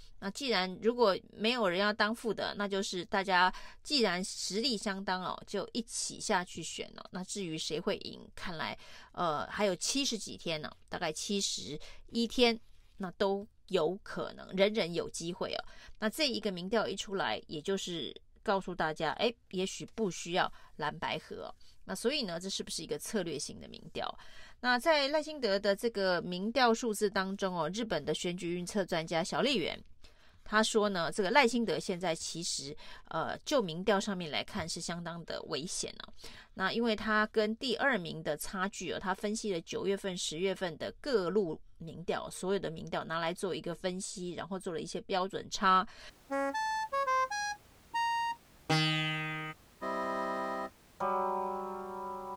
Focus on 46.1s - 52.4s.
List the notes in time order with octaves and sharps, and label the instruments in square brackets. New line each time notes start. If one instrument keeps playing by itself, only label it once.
[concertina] C#4
A5
C#5
C5
G#5
[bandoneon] A#5
[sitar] D#3
[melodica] G3 C4 E4 D#5
[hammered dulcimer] F#3 G3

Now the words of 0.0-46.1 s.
那既然如果没有人要当副的，那就是大家既然实力相当哦，就一起下去选了。那至于谁会赢，看来呃还有七十几天呢，大概七十一天，那都有可能，人人有机会哦。那这一个民调一出来，也就是。告诉大家，哎，也许不需要蓝白合，那所以呢，这是不是一个策略性的民调？那在赖清德的这个民调数字当中哦，日本的选举预测专家小笠原。他说呢，这个赖清德现在其实，呃，就民调上面来看是相当的危险呢、那因为他跟第二名的差距哦，他分析了九月份、十月份的各路民调，所有的民调拿来做一个分析，然后做了一些标准差